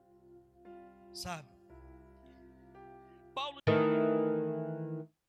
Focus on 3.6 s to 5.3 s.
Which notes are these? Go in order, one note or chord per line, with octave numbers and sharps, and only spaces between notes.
D#3 E3 A3